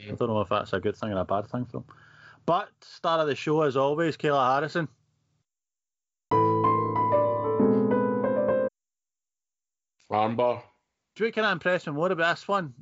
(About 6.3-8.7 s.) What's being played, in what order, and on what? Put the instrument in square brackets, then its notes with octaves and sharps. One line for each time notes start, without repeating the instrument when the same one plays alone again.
[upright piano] A2 E3 A3 B5
C6
B5
D5
A4
B2 G#3 C4 A4
B4
C5
D5
C5